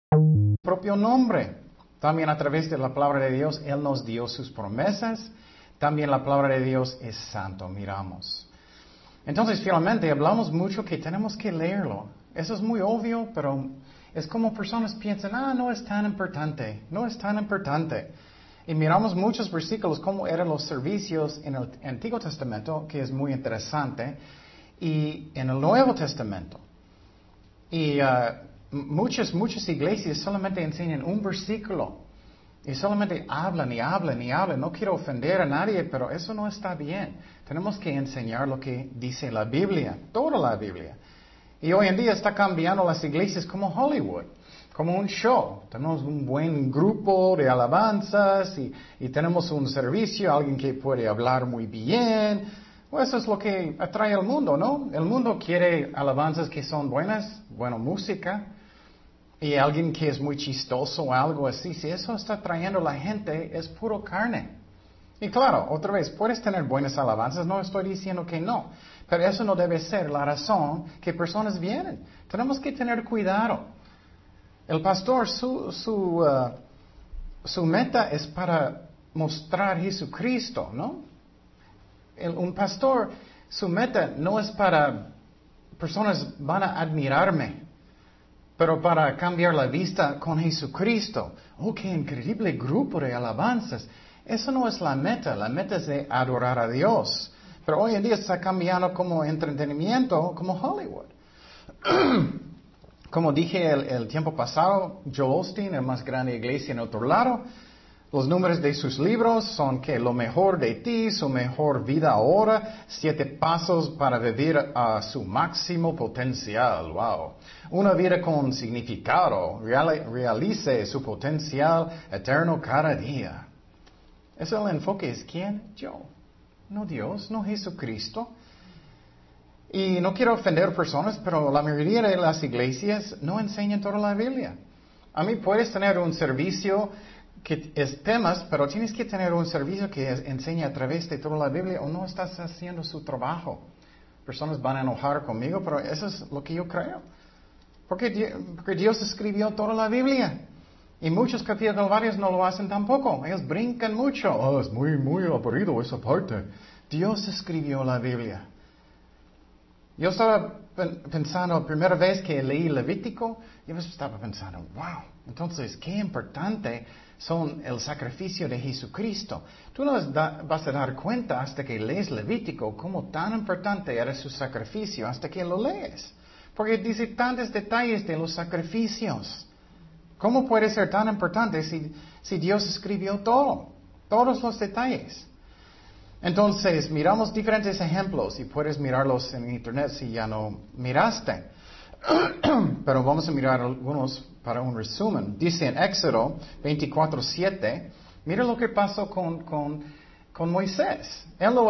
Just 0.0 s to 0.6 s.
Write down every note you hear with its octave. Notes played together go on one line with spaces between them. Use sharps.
D#3
G#2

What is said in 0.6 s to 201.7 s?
propio nombre. También a través de la palabra de Dios, Él nos dio sus promesas. También la palabra de Dios es santo, miramos. Entonces, finalmente, hablamos mucho que tenemos que leerlo. Eso es muy obvio, pero es como personas piensan, ah, no es tan importante, no es tan importante. Y miramos muchos versículos, cómo eran los servicios en el Antiguo Testamento, que es muy interesante, y en el Nuevo Testamento. Y uh, muchas, muchas iglesias solamente enseñan un versículo. Y solamente hablan y hablan y hablan. No quiero ofender a nadie, pero eso no está bien. Tenemos que enseñar lo que dice la Biblia, toda la Biblia. Y hoy en día está cambiando las iglesias como Hollywood, como un show. Tenemos un buen grupo de alabanzas y, y tenemos un servicio, alguien que puede hablar muy bien. Pues eso es lo que atrae al mundo, ¿no? El mundo quiere alabanzas que son buenas, buena música, y alguien que es muy chistoso o algo así, si eso está trayendo la gente, es puro carne. Y claro, otra vez, puedes tener buenas alabanzas, no estoy diciendo que no, pero eso no debe ser la razón que personas vienen. Tenemos que tener cuidado. El pastor, su, su, uh, su meta es para mostrar Jesucristo, ¿no? un pastor, su meta no es para personas van a admirarme. Pero para cambiar la vista con Jesucristo, oh, qué increíble grupo de alabanzas. Eso no es la meta, la meta es de adorar a Dios. Pero hoy en día está cambiando como entretenimiento, como Hollywood. como dije el, el, tiempo pasado, Joel Osteen, el más grande iglesia en otro lado, los números de sus libros son que lo mejor de ti, su mejor vida ahora, siete pasos para vivir a su máximo potencial. Wow. Una vida con significado, realice su potencial eterno cada día. Es el enfoque. ¿Es quién? Yo. No Dios, no Jesucristo. Y no quiero ofender personas, pero la mayoría de las iglesias no enseñan toda la Biblia. A mí puedes tener un servicio que es temas, pero tienes que tener un servicio que enseña a través de toda la Biblia o no estás haciendo su trabajo. Personas van a enojar conmigo, pero eso es lo que yo creo. Porque Dios, escribió toda la Biblia. Y muchos capítulos varios no lo hacen tampoco. Ellos brincan mucho. Oh, es muy, muy aburrido esa parte. Dios escribió la Biblia. Yo estaba pensando, primera vez que leí Levítico, yo estaba pensando, wow, entonces qué importante son el sacrificio de Jesucristo. Tú no vas a dar cuenta hasta que lees Levítico cómo tan importante era su sacrificio, hasta que lo lees. Porque dice tantos detalles de los sacrificios. ¿Cómo puede ser tan importante si, si Dios escribió todo? Todos los detalles. Entonces, miramos diferentes ejemplos y puedes mirarlos en internet si ya no miraste. Pero vamos a mirar algunos para un resumen. Dice en Éxodo 24:7, mira lo que pasó con, con, con, Moisés. Él lo